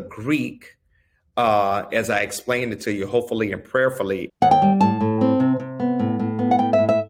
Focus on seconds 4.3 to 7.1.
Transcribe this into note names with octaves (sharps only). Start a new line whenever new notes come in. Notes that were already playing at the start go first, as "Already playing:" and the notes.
D#2 F#5
G5
G3
A2 A5
A2
C4
C3
C3
B3
A2
A2
B3
F#5
A2 G5
A2 E5
E5